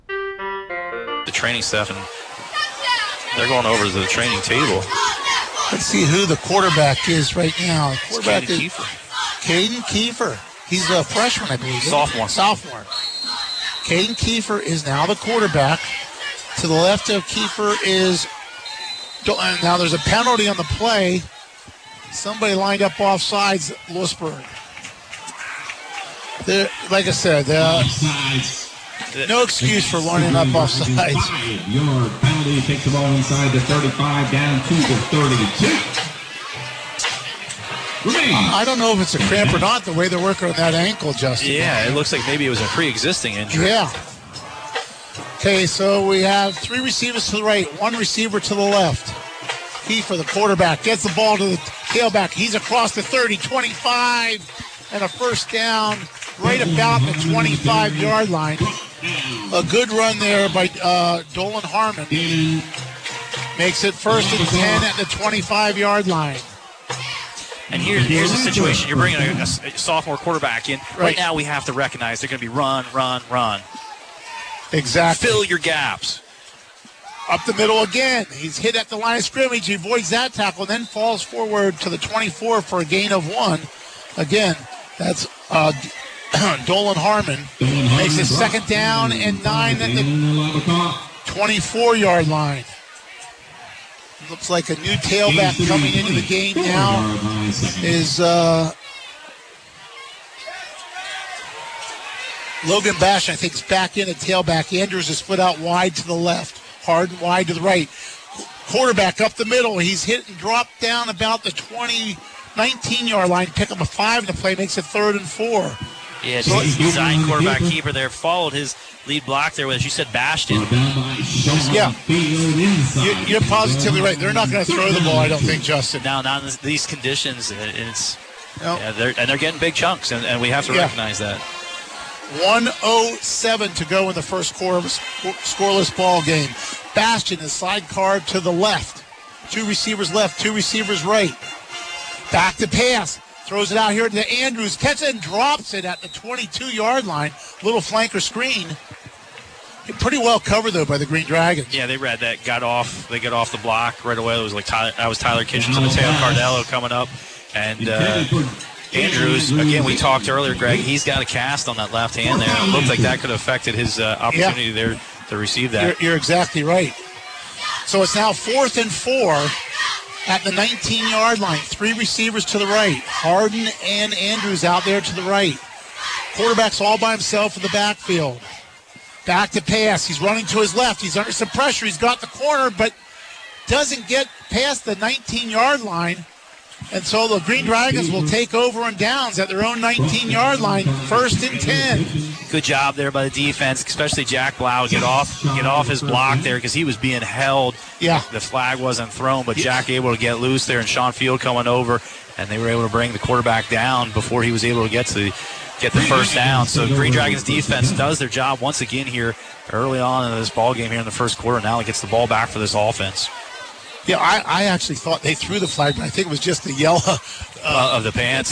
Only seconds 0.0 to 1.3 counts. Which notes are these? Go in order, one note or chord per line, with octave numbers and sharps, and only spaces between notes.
G4
G3
F3
A#2
D4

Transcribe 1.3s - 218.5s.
the training staff, and they're going over to the training table. Let's see who the quarterback is right now. The It's quarterback Caden is Caden Kiefer. He's a freshman, I believe. Sophomore. Sophomore. Caden Kiefer is now the quarterback. To the left of Kiefer is uh, now there's a penalty on the play. Somebody lined up off sides, Lewisburg. There- Like I said, uh, no excuse for lining up off sides. Your penalty takes the ball inside the 35 down to the 32. I don't know if it's a cramp or not, the way they're working on that ankle, Justin. Yeah, it looks like maybe it was a pre-existing injury. Yeah. Okay, so we have three receivers to the right, one receiver to the left. He for the quarterback, gets the ball to the tailback. He's across the 30, 25, and a first down right about the 25 yard line. A good run there by uh, Dolan Harmon. Makes it first and 10 at the 25 yard line. And here, here's the situation: you're bringing a, a sophomore quarterback in. Right. right now, we have to recognize they're going to be run, run, run. Exactly. Fill your gaps. Up the middle again. He's hit at the line of scrimmage. He avoids that tackle, then falls forward to the 24 for a gain of one. Again, that's uh, Dolan Harmon. Makes a second down and nine at the 24 yard line. Looks like a new tailback coming into the game now is uh, Logan Bash, I think, is back in at tailback. Andrews is split out wide to the left. hard and wide to the right. Quarterback up the middle. He's hit and dropped down about the 20, 19 yard line. Pick up a five, and the play makes it third and four. Yeah, so design quarterback keeper there followed his lead block there with, as you said, Bastion. Yeah, you're positively right. They're not going to throw the ball, I don't think, Justin. Now, not in these conditions, uh, it's nope. yeah, they're, and they're getting big chunks, and, and we have to yeah. recognize that. 107 to go in the first quarter of a scoreless ball game. Bastion is side card to the left. Two receivers left, two receivers right. Back to pass. Throws it out here to Andrews. Catches it and drops it at the 22 yard line. Little flanker screen. Pretty well covered though by the Green Dragons. Yeah, they read that. Got off. They got off the block right away. It was like Tyler, I was Tyler Kitchens and Mateo Cardello coming up, and uh, Andrews, again, we talked earlier, Greg, he's got a cast on that left hand there. It looked like that could have affected his uh, opportunity yeah. there to receive that. You're, you're, exactly right. So it's now fourth and four at the 19 yard line. Three receivers to the right. Harden and Andrews out there to the right. Quarterback's all by himself in the backfield. Back to pass. He's running to his left. He's under some pressure. He's got the corner, but doesn't get past the 19 yard line. And so the Green Dragons will take over on downs at their own 19 yard line, first and 10. Good job there by the defense, especially Jack Blau. Get off get off his block there because he was being held. Yeah. The flag wasn't thrown, but Jack able to get loose there and Sean Field coming over and they were able to bring the quarterback down before he was able to get to the get the first down. So Green Dragons defense does their job once again here early on in this ball game here in the first quarter. Now it gets the ball back for this offense. Yeah, I, I actually thought they threw the flag, but I think it was just the yellow uh, uh, of the pants,